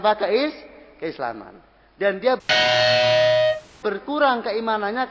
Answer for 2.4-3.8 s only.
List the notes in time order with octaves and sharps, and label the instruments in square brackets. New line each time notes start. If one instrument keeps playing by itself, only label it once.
[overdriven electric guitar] D#5 F#5